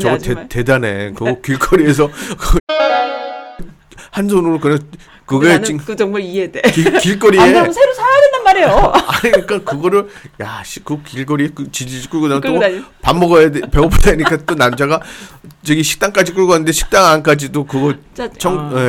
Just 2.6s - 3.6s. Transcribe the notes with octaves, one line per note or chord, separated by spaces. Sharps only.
D#4
C#4
B3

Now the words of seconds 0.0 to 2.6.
저거. 대, 대단해. 그거 길거리에서